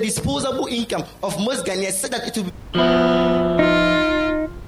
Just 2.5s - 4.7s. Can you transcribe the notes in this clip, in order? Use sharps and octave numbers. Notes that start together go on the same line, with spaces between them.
F3 B3 E4
D#4 F4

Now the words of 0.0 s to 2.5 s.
disposable income of most Ghanaians, said that it will